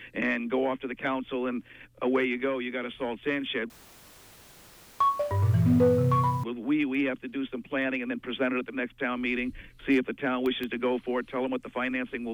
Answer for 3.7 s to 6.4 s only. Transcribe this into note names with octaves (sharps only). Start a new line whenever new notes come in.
C#6
D5
G2
A#2
E3
B3
B4
C3
C#6
B5